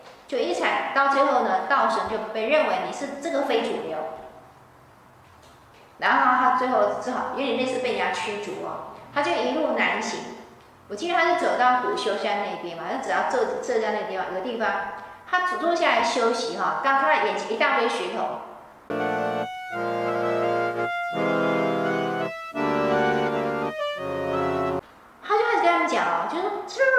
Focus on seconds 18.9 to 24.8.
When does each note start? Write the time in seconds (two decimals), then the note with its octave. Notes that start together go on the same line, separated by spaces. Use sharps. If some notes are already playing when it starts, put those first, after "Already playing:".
Already playing: A#2 F3 A3 D4
19.00 F#5
19.71 A#2 F3 G#3 F5
20.07 E5
20.14 F5
20.22 E5
20.42 F5
20.78 F5
21.13 C3 E3 G#3
21.84 F#5
22.20 E5
22.55 D2 D3 G3 A#3 D4 E5
22.91 F#5
23.26 F5
23.35 E5
23.44 F5
23.61 D#5
23.79 D5
23.96 F2 C#3 F#3 D#5
24.32 E5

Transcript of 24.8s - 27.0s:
他就开始跟他们讲哦，就说这